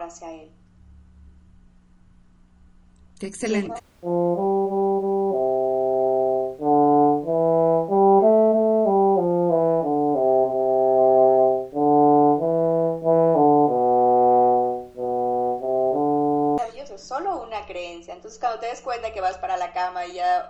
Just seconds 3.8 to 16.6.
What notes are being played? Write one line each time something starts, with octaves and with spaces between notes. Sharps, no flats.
F3
G3
G3
G3
C3
D3
E3
G3
A3
A3
G3
F3
E3
D3
C3
C3
D3
E3
E3
D3
B2
B2
C3
D3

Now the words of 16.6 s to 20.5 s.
maravilloso, solo una creencia. Entonces cuando te des cuenta que vas para la cama y ya,